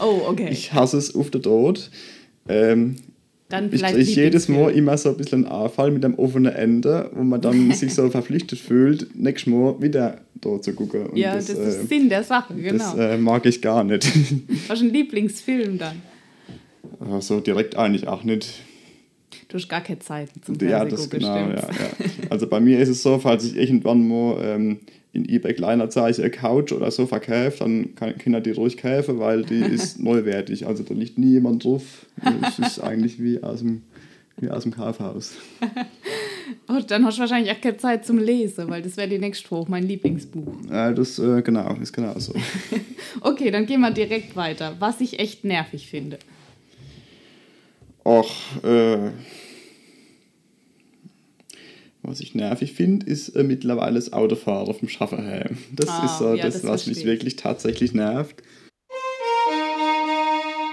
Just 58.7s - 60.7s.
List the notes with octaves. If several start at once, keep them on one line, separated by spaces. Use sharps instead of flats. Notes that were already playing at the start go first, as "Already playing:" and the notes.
C5
A#4
D#4
D#4
D#4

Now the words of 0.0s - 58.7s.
Oh, okay. Ich hasse es auf den Tod. Ähm, dann ich kriege jedes Mal immer so ein bisschen einen Anfall mit einem offenen Ende, wo man dann sich so verpflichtet fühlt, nächstes Mal wieder da zu gucken. Und ja, das, das ist äh, Sinn der Sache, genau. Das äh, mag ich gar nicht. Was ist ein Lieblingsfilm dann? So also direkt eigentlich auch nicht. Du hast gar keine Zeit zum Ja, das genau, ja, ja. Also bei mir ist es so, falls ich irgendwann mal ähm, in eBay Kleinanzeigen eine Couch oder so verkauft, dann kann, kann er die ruhig kaufen, weil die ist neuwertig. Also da liegt nie jemand drauf. Das ist eigentlich wie aus dem, wie aus dem Kaufhaus. oh, dann hast du wahrscheinlich auch keine Zeit zum Lesen, weil das wäre die nächste Hoch, mein Lieblingsbuch. Ja, das äh, genau, ist genau so. okay, dann gehen wir direkt weiter. Was ich echt nervig finde. Och, äh, Was ich nervig finde, ist äh, mittlerweile das Autofahren vom Schaffen her. Das Ah, ist so ja, das, das was mich ich. wirklich tatsächlich nervt,